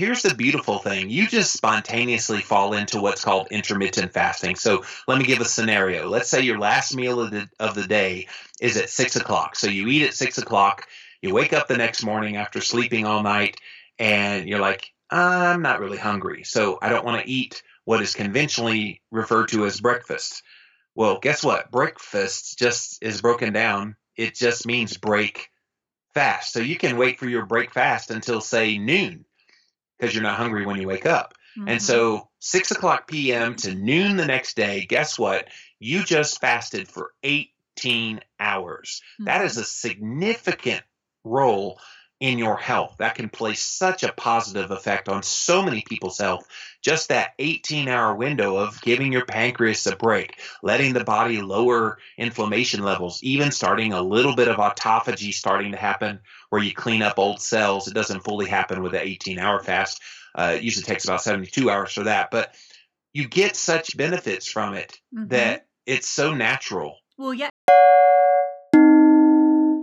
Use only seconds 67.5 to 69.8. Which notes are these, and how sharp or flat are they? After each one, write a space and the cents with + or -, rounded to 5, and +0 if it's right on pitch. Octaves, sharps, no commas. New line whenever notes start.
C#5 +35 F#5 -30
C4 +0 D#4 +0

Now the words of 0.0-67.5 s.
here's the beautiful thing. You just spontaneously fall into what's called intermittent fasting. So let me give a scenario. Let's say your last meal of the, of the day is at six o'clock. So you eat at six o'clock, you wake up the next morning after sleeping all night, and you're like, I'm not really hungry. So I don't want to eat what is conventionally referred to as breakfast. Well, guess what? Breakfast just is broken down. It just means break fast. So you can wait for your break fast until say noon because you're not hungry when you wake up. Mhm. And so six o'clock p.m. to noon the next day, guess what? You just fasted for 18 hours. That is a significant role in your health. That can play such a positive effect on so many people's health. Just that 18 hour window of giving your pancreas a break, letting the body lower inflammation levels, even starting a little bit of autophagy starting to happen where you clean up old cells. It doesn't fully happen with the 18 hour fast. Uh, it usually takes about 72 hours for that. But you get such benefits from it Mhm. that it's so natural. Well, yeah,